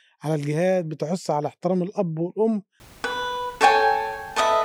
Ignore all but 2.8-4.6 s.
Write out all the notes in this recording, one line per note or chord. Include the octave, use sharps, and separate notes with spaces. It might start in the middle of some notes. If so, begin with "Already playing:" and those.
B4
A4 C#5 G5 G#5
A4 B4 D#5 E5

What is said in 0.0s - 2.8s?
على الجهاد بتحث على احترام الأب والأم